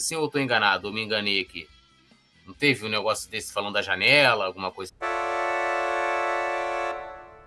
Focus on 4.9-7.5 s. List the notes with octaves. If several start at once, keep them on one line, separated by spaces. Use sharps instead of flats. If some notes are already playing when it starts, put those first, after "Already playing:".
F4 A4 C#5 D5 E5 F#5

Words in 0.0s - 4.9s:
assim ou eu estou enganado? Ou me enganei aqui? Não teve um negócio desse falando da janela, alguma coisa